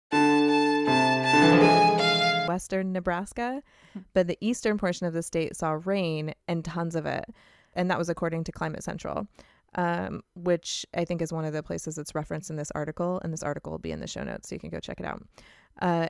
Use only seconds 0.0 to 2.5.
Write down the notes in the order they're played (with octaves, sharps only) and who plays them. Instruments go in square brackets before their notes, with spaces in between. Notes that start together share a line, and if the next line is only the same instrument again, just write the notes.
[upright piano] D3 [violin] A5
[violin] A5
[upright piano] C3 [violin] A5
[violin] A5
[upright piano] D3
E3
F3
[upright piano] G#3 [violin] G#5
[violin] F5